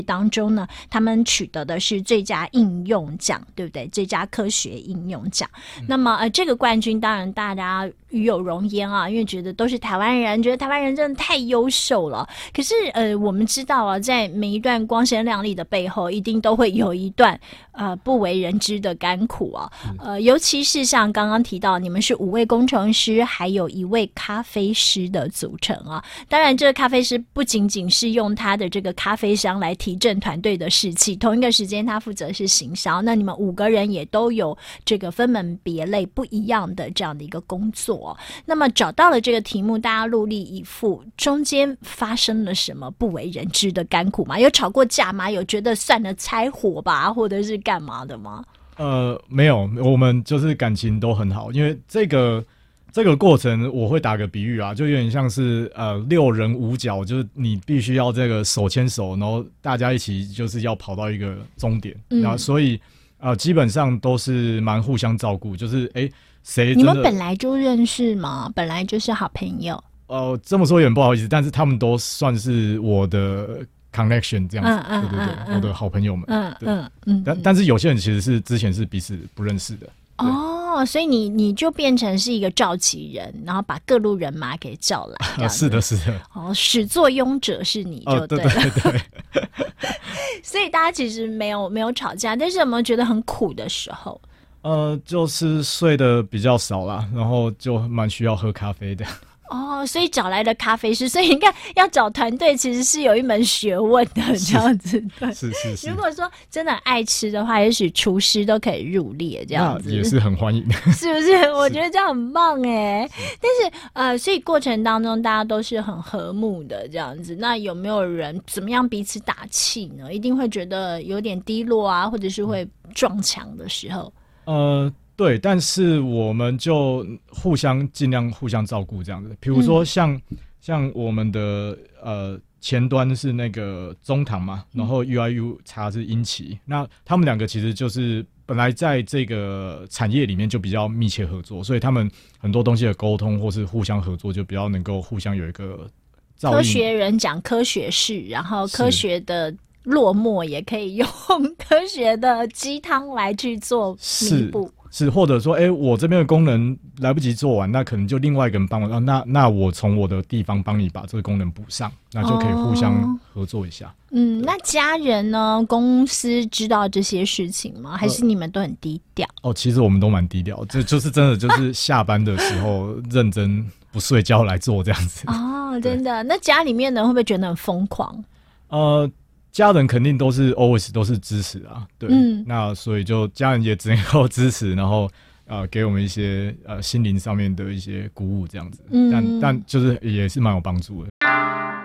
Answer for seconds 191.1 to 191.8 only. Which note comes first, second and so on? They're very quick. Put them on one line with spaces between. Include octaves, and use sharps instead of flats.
D4 C3 G#3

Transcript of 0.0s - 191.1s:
队当中呢，他们取得的是最佳应用奖，对不对？最佳科学应用奖。嗯、那么呃，这个冠军当然大家与有荣焉啊，因为觉得都是台湾人，觉得台湾人真的太优秀了。可是呃，我们知道啊，在每一段光鲜亮丽的背后，一定都会有一段呃不为人知的甘苦啊。呃，尤其是像刚刚提到，你们是五位工程师，还有一位咖啡师的组成啊。当然，这个咖啡师不仅仅是用他的这个咖啡香来提提振团队的士气，同一个时间他负责是行销。那你们五个人也都有这个分门别类不一样的这样的一个工作。那么找到了这个题目，大家努力以赴，中间发生了什么不为人知的甘苦吗？有吵过架吗？有觉得算了拆伙吧，或者是干嘛的吗？呃，没有，我们就是感情都很好，因为这个这个过程，我会打个比喻啊，就有点像是呃六人五脚，就是你必须要这个手牵手，然后大家一起就是要跑到一个终点，嗯、然后所以呃基本上都是蛮互相照顾，就是哎谁你们本来就认识吗？本来就是好朋友。哦、呃，这么说有点不好意思，但是他们都算是我的。connection 这样子，对对对，嗯、我的好朋友们，嗯对嗯嗯，但但是有些人其实是之前是彼此不认识的，哦，所以你你就变成是一个召集人，然后把各路人马给叫来， 啊，是的，是的，哦，始作俑者是你就对了，哦、对对对，所以大家其实没有没有吵架，但是有没有觉得很苦的时候？呃，就是睡得比较少啦，然后就蛮需要喝咖啡的。哦，所以找来的咖啡师，所以你看要找团队其实是有一门学问的，这样子。对，是是是。如果说真的爱吃的话，也许厨师都可以入列，这样子也是很欢迎的， 是不是？我觉得这样很棒哎。但是呃，所以过程当中大家都是很和睦的这样子。那有没有人怎么样彼此打气呢？一定会觉得有点低落啊，或者是会撞墙的时候。呃。对，但是我们就互相尽量互相照顾这样子。比如说像、嗯、像我们的呃前端是那个中堂嘛，然后 UIUX 是英奇，那他们两个其实就是本来在这个产业里面就比较密切合作，所以他们很多东西的沟通或是互相合作就比较能够互相有一个 科学人讲科学事，然后科学的落寞也可以用科学的鸡汤来去做弥补。是，或者说，哎、欸，我这边的功能来不及做完，那可能就另外一个人帮我。那那我从我的地方帮你把这个功能补上，那就可以互相合作一下。哦、嗯，那家人呢？公司知道这些事情吗？还是你们都很低调、呃？哦，其实我们都蛮低调，这就是真的，就是下班的时候 认真不睡觉来做这样子。哦，真的？那家里面呢，会不会觉得很疯狂？呃。家人肯定都是 always 都是支持啊，对，嗯、那所以就家人也只能够支持，然后 呃给我们一些呃心灵上面的一些鼓舞这样子，嗯、但但就是也是蛮有帮助的。